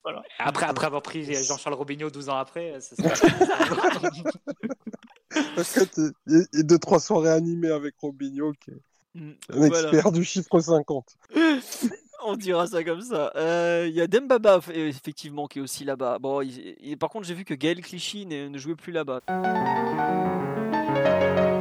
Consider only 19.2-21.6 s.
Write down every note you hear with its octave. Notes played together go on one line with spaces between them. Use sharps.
F#3 F#5
A3 F#5
A5
C3
A#5
A#3 A5
A5
D#3
F#5
F#3
F2
C#3
A3
D#4 A5
C#3
C#5
F#2 D#5
C#3 C#5
F#3 D#5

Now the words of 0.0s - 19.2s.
Voilà. Après, après avoir pris Jean-Charles Robinho 12 ans après, ça serait- il y a deux trois soirées animées avec Robinho, qui est Mm, un voilà. expert du chiffre 50. On dira ça comme ça. Euh, Il y a Dembaba effectivement qui est aussi là-bas. Bon, par contre j'ai vu que Gaël Clichy ne, jouait plus là-bas.